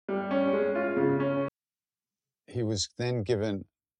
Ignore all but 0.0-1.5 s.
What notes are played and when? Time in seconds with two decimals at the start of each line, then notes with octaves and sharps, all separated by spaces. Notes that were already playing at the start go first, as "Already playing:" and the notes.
0.09 G3
0.31 C#4
0.53 G#3
0.75 F4
0.97 C#3
1.20 C#4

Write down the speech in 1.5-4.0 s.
he was then given